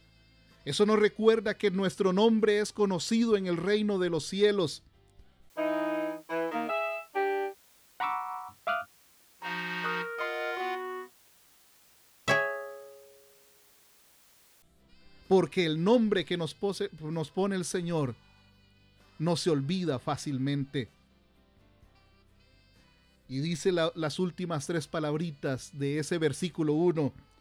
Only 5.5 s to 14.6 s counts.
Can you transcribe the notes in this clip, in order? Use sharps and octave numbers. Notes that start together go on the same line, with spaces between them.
E3 D#4
E3
D#3 A#3
G#4 E5
D4 G4
F#5 A#5 B5 C#6 D6 E6
E5 F5 D6 D#6 F6 F#6
F3 D#4 F#4 F5 A#5
A#4 C#6 D#6 F#6
F4 D#5 F5 F#5 C6
B3 F#4 C#6
G#4 C#5 E5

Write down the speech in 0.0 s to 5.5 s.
Eso nos recuerda que nuestro nombre es conocido en el reino de los cielos,